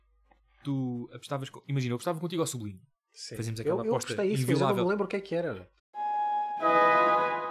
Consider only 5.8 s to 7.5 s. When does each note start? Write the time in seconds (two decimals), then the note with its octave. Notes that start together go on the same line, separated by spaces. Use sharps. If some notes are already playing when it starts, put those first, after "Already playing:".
5.96 G#5
6.62 E4 B4 D#5 G#5
6.94 F4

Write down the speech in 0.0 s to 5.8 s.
tu apostavas. co- Imagina, eu apostava contigo ao sublinho. Sim. Fazemos aquela eu, eu aposta gostei disso, mas eu não inviolável. me lembro o que é que era.